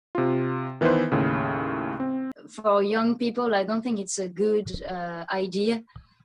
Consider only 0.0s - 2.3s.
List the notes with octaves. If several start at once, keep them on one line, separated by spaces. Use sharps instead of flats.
C3 F4
D#3 E3 B3 E4 B4 C5
D#2 A2 C#3
C4